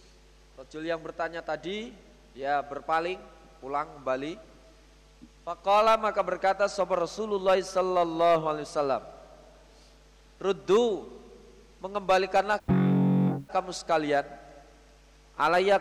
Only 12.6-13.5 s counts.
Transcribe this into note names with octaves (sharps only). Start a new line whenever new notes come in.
C#3 F#3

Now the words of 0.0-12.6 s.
Rajul yang bertanya tadi ya berpaling pulang kembali Faqala maka berkata sahabat Rasulullah sallallahu alaihi wasallam Ruddu mengembalikanlah